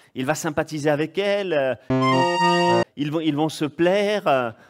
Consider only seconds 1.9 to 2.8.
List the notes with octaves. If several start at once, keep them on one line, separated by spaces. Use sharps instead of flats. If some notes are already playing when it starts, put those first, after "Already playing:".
Already playing: C3
C6
F3 A#5
F3
A#2